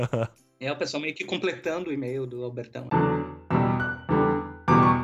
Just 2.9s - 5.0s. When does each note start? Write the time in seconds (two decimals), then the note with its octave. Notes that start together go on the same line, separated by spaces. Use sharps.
2.91 E2 D3 F#3 A5
3.51 E2 B2 G3 E6
3.80 F#6
4.09 E2 D3 G3
4.68 E2 B2 G3 D6
4.83 C#6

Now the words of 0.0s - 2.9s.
É, o pessoal meio que completando o e-mail do Albertão.